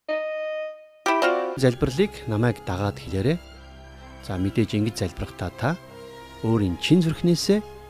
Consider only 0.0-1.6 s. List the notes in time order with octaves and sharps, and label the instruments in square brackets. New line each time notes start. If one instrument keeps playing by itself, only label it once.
[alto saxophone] D#5
[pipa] E4 G4 [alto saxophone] G5
[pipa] C4 F4 F#4 [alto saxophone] D5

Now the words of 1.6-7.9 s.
залбирлыг намайг дагаад хэлээрэй. За мэдээж ингэж залбирахдаа та өөрийн чин зүрхнээсээ